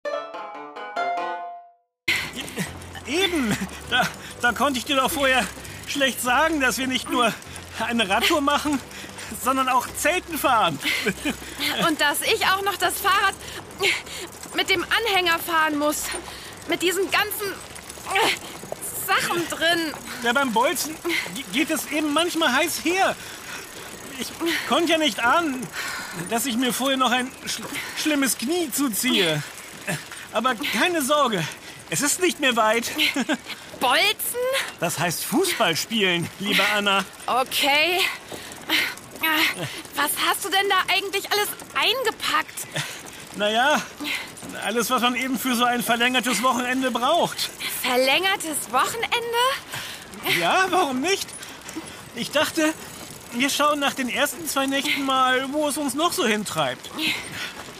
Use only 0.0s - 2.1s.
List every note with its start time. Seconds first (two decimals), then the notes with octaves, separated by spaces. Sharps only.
0.05 D5
0.13 D3 E5
0.34 F3
0.38 G#3
0.55 D3
0.76 G#3 B3
0.96 C3 F5
1.17 F3 B3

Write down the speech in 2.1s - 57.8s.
Eben, da, da konnte ich dir doch vorher schlecht sagen, dass wir nicht nur eine Radtour machen, sondern auch Zelten fahren. Und dass ich auch noch das Fahrrad mit dem Anhänger fahren muss. Mit diesen ganzen äh, Sachen drin. Ja, beim Bolzen geht es eben manchmal heiß her. Ich konnte ja nicht ahnen, dass ich mir vorher noch ein sch schlimmes Knie zuziehe. Aber keine Sorge, es ist nicht mehr weit. Bolzen? Das heißt Fußball spielen, liebe Anna. Okay. Was hast du denn da eigentlich alles eingepackt? Naja, alles, was man eben für so ein verlängertes Wochenende braucht. Verlängertes Wochenende? Ja, warum nicht? Ich dachte, wir schauen nach den ersten zwei Nächten mal, wo es uns noch so hintreibt.